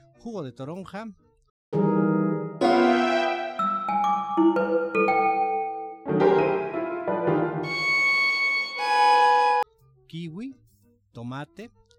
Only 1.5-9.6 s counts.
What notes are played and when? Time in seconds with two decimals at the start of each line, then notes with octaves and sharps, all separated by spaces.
1.73 D#3 E3 G3 G#4 A#4
2.61 B3 F4 A#4 C#5 E5 F5 G5
3.59 E6
3.89 G#5
4.04 D6
4.37 E4
4.56 B4
4.95 A4
5.08 G5
6.06 D#3 F#3 A3 C#4
6.20 G4 G#4 A#4 C5
6.36 E4 D#7
6.74 E4 F4
7.08 F3 B4 D5
7.27 D#3 E3 F4 G4
7.68 C#6
8.79 B4 G#5